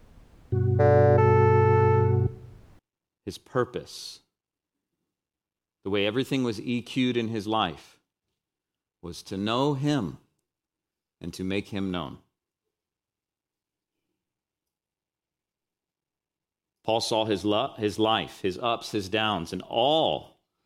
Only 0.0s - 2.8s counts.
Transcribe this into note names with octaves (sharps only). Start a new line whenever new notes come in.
G2 B2 F#4
D3
A4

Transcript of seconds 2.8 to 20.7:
his purpose, the way everything was EQ'd in his life was to know him and to make him known. Paul saw his, lo- his life, his ups, his downs, and all